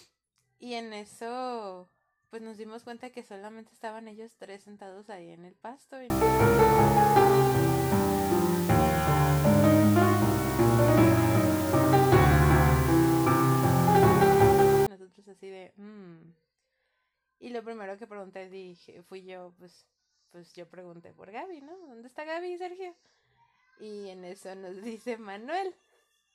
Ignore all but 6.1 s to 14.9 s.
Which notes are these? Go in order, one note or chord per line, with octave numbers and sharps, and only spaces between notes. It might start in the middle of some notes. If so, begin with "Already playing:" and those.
Already playing: C2
A4
C#2 A#4
A4
C#2 G#4
G#4
C3 G4
E2
G2
F3
D#2
D3
G#2 D4
D#4
G#2
F4
F#4
C2
A#2
D4
D#4
F#2 E4
F#2 D#4
C3 D#4
G4
D2 F#4
F4
C3
E3
C3
F2
G#4
G4
C#2 F#4
G4
C#2 G4
G4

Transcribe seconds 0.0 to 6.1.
Y en eso, pues nos dimos cuenta que solamente estaban ellos tres sentados ahí en el pasto y